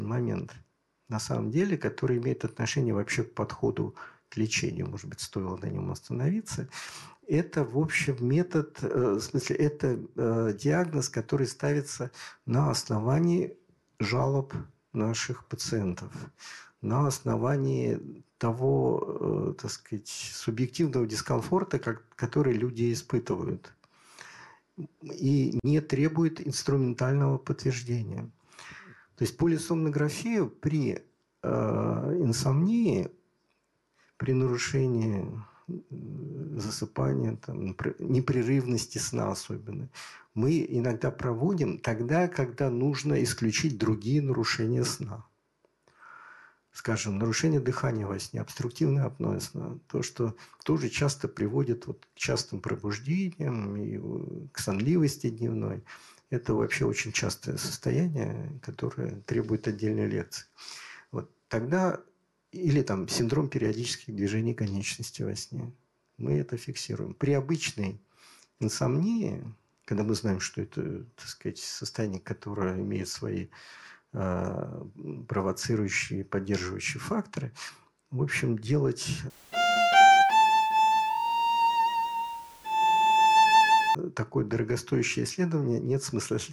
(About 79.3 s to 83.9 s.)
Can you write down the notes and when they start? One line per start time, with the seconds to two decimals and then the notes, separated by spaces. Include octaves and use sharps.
79.53 F5
79.94 G5
80.32 A5
80.72 A5
81.12 A#5
82.69 A5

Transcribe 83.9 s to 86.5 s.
такое дорогостоящее исследование нет смысла. Если